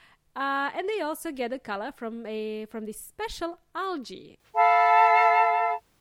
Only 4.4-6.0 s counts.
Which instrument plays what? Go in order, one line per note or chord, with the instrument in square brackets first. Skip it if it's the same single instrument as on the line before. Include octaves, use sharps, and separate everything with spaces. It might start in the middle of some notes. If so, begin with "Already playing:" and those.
[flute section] A4 F5 A5 B5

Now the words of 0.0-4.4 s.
Uh, and they also get a color from a from this special algae.